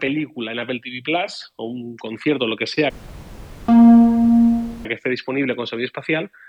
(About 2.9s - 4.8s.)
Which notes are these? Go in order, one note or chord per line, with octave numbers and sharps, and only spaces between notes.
A#3